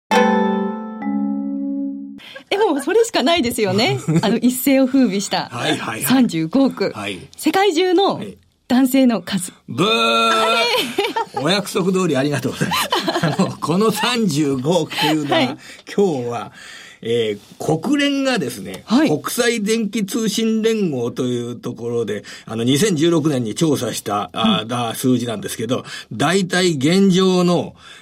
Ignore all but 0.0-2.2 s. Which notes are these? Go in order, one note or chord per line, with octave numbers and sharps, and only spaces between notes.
G3 A3 B3 C4 A4
G#3 C#4